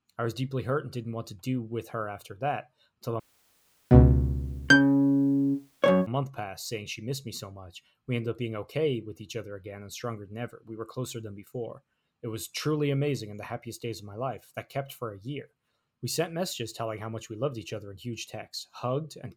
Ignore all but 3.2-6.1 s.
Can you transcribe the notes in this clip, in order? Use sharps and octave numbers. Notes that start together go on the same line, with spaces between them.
C#2 B2
C#3 G6
F#2 C3 C#5